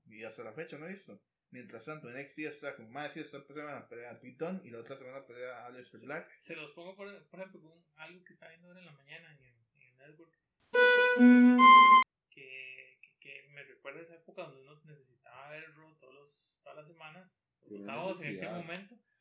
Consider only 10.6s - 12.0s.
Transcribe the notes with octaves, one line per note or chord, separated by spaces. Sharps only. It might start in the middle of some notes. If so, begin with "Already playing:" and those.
B4
B3
C6